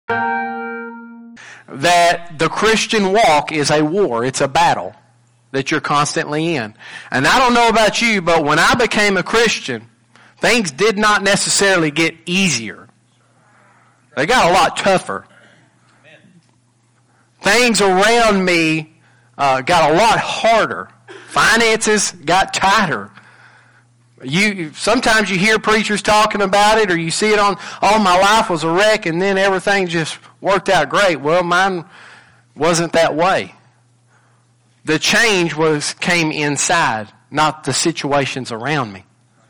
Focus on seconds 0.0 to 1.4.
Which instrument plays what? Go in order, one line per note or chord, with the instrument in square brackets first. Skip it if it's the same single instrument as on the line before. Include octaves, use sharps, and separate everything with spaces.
[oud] A#3 [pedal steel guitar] A#4 G5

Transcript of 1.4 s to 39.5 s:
that the Christian walk is a war. It's a battle that you're constantly in. And I don't know about you, but when I became a Christian, things did not necessarily get easier. They got a lot tougher. Things around me uh, got a lot harder. Finances got tighter. You sometimes you hear preachers talking about it, or you see it on. Oh, my life was a wreck, and then everything just worked out great. Well, mine wasn't that way. The change was came inside, not the situations around me.